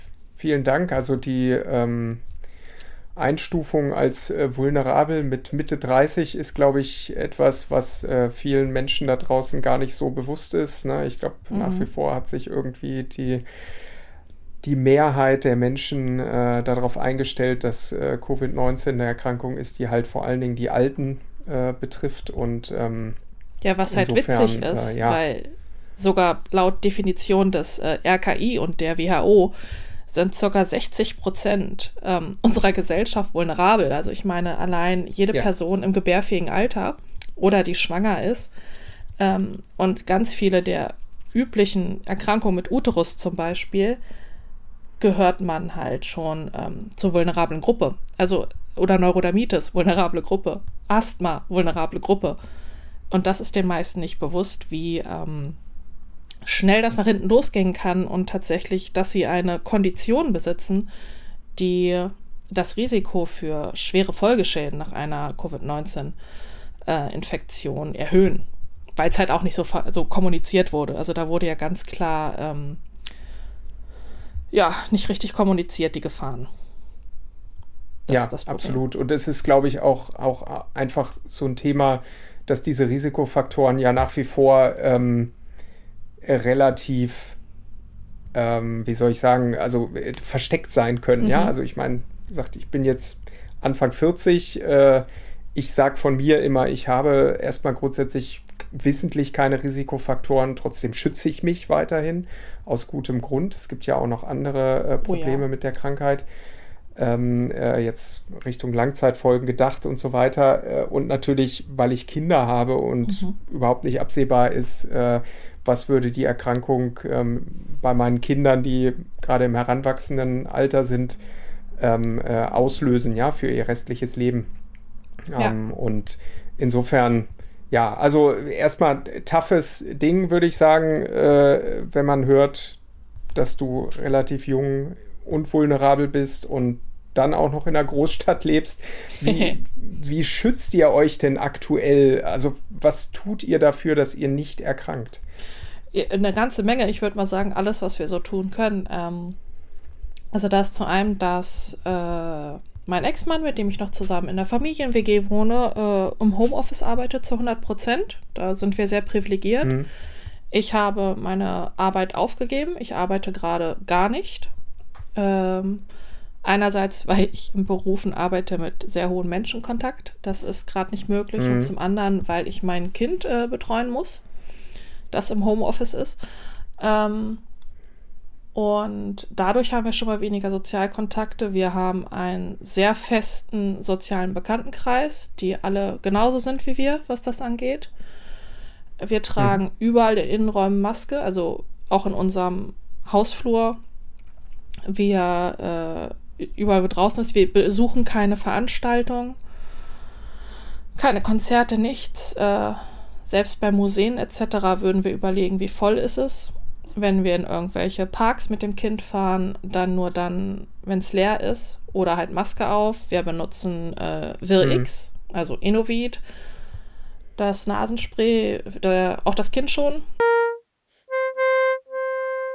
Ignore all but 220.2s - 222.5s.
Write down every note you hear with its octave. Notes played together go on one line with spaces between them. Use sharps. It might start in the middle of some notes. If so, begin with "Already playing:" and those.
Already playing: A#4
C5
C5
C5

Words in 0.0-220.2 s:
vielen Dank. Also die ähm, Einstufung als äh, vulnerabel mit Mitte 30 ist, glaube ich, etwas, was äh, vielen Menschen da draußen gar nicht so bewusst ist. Ne? Ich glaube, mhm. nach wie vor hat sich irgendwie die, die Mehrheit der Menschen äh, darauf eingestellt, dass äh, Covid-19 eine Erkrankung ist, die halt vor allen Dingen die Alten äh, betrifft. Und ähm, ja, was halt witzig äh, ist, ja. weil sogar laut Definition des RKI und der WHO sind ca. 60 Prozent ähm, unserer Gesellschaft vulnerabel. Also ich meine, allein jede ja. Person im gebärfähigen Alter oder die schwanger ist ähm, und ganz viele der üblichen Erkrankungen mit Uterus zum Beispiel, gehört man halt schon ähm, zur vulnerablen Gruppe. Also, oder Neurodermitis, vulnerable Gruppe. Asthma, vulnerable Gruppe. Und das ist den meisten nicht bewusst, wie, ähm, schnell das nach hinten losgehen kann und tatsächlich, dass sie eine Kondition besitzen, die das Risiko für schwere Folgeschäden nach einer Covid-19-Infektion äh, erhöhen. Weil es halt auch nicht so, so kommuniziert wurde. Also da wurde ja ganz klar, ähm, ja, nicht richtig kommuniziert, die Gefahren. Das ja, absolut. Und es ist, glaube ich, auch, auch einfach so ein Thema, dass diese Risikofaktoren ja nach wie vor ähm, relativ, ähm, wie soll ich sagen, also äh, versteckt sein können. Mhm. Ja, also ich meine, sagt, ich bin jetzt Anfang 40. Äh, ich sage von mir immer, ich habe erstmal grundsätzlich wissentlich keine Risikofaktoren, trotzdem schütze ich mich weiterhin aus gutem Grund. Es gibt ja auch noch andere äh, Probleme oh ja. mit der Krankheit. Ähm, äh, jetzt Richtung Langzeitfolgen gedacht und so weiter. Äh, und natürlich, weil ich Kinder habe und mhm. überhaupt nicht absehbar ist, äh, was würde die Erkrankung ähm, bei meinen Kindern, die gerade im heranwachsenden Alter sind, ähm, äh, auslösen, ja, für ihr restliches Leben. Ja. Ähm, und insofern, ja, also erstmal toughes Ding, würde ich sagen, äh, wenn man hört, dass du relativ jung und vulnerabel bist und dann auch noch in einer Großstadt lebst. Wie, wie schützt ihr euch denn aktuell? Also was tut ihr dafür, dass ihr nicht erkrankt? Eine ganze Menge. Ich würde mal sagen, alles, was wir so tun können. Ähm, also da ist zu einem, dass äh, mein Ex-Mann, mit dem ich noch zusammen in der Familien-WG wohne, äh, im Homeoffice arbeitet zu 100 Prozent. Da sind wir sehr privilegiert. Mhm. Ich habe meine Arbeit aufgegeben. Ich arbeite gerade gar nicht. Ähm, einerseits, weil ich im Berufen arbeite mit sehr hohem Menschenkontakt. Das ist gerade nicht möglich. Mhm. Und zum anderen, weil ich mein Kind äh, betreuen muss, das im Homeoffice ist. Ähm, und dadurch haben wir schon mal weniger Sozialkontakte. Wir haben einen sehr festen sozialen Bekanntenkreis, die alle genauso sind wie wir, was das angeht. Wir tragen mhm. überall in Innenräumen Maske, also auch in unserem Hausflur. Wir äh, überall, wo draußen ist, wir besuchen keine Veranstaltung, keine Konzerte, nichts. Äh, selbst bei Museen etc. würden wir überlegen, wie voll ist es wenn wir in irgendwelche Parks mit dem Kind fahren, dann nur dann, wenn es leer ist oder halt Maske auf. Wir benutzen äh, Virx, mhm. also Innovid, das Nasenspray, der, auch das Kind schon.